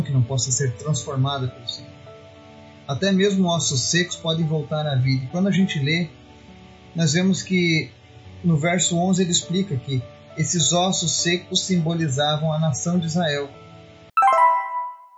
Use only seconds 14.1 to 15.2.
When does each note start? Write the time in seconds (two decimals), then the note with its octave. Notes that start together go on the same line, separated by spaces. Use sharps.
14.17 E6
14.22 G5
14.27 C6
14.33 E5
14.38 B5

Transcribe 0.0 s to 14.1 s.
que não possa ser transformada pelo Senhor. até mesmo ossos secos podem voltar à vida. E quando a gente lê, nós vemos que no verso 11 ele explica que esses ossos secos simbolizavam a nação de Israel,